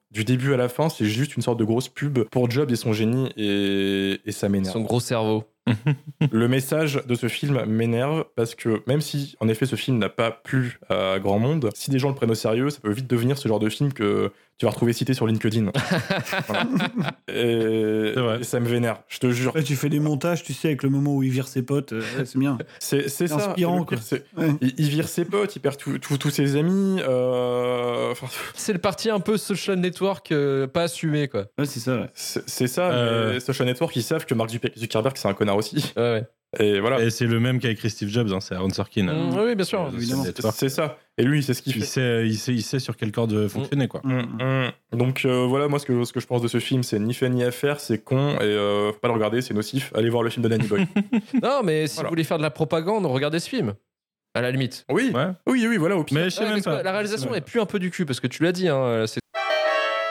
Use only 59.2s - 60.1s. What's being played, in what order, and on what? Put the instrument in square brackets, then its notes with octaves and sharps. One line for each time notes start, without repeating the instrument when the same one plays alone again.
[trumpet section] F#4 A4 D5 G5 [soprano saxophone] E5
[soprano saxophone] D#5
[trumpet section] E4 A4 C#5 [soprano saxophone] E5